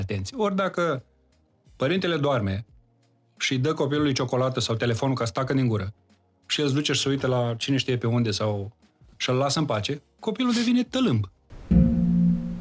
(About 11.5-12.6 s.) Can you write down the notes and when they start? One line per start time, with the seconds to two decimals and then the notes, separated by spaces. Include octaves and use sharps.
11.71 F3 A#3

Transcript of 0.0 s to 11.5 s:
atenți. Ori dacă părintele doarme și îi dă copilului ciocolată sau telefonul ca să tacă din gură și el se duce și se uită la cine știe pe unde sau și îl lasă în pace, copilul devine tălâmb.